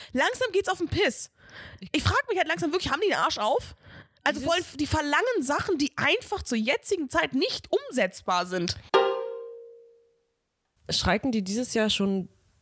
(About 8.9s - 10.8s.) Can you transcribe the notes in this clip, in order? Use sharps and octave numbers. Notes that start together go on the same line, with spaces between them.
G4 A#4 C5